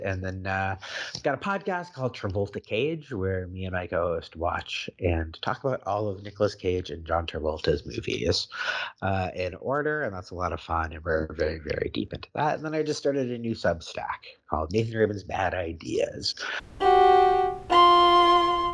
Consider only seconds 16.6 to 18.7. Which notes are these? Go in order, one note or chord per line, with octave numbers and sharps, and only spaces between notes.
F#4 G4
F4 C6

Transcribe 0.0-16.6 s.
And then got a podcast called Travolta Cage, where me and my co-host watch and talk about all of Nicolas Cage and John Travolta's movies in order, and that's a lot of fun. And we're very very deep into that. And then I just started a new Substack called Nathan Rabin's Bad Ideas,